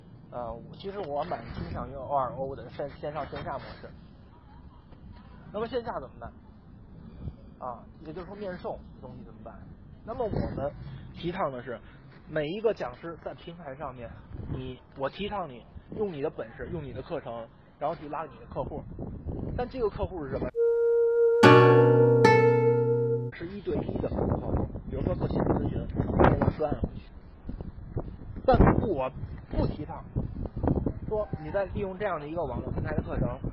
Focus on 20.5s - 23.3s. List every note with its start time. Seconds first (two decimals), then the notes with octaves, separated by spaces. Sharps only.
20.56 A#4
21.43 B2 C#4 D4
22.25 A4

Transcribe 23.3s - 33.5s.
是一对一的客户，比如说做心理咨询，给你专案。但不我不提倡说你在利用这样的一个网络平台的课程，